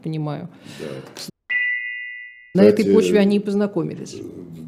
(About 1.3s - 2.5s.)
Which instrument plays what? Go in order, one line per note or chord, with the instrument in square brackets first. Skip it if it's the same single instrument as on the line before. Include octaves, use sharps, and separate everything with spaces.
[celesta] B6 C7 D#7 F7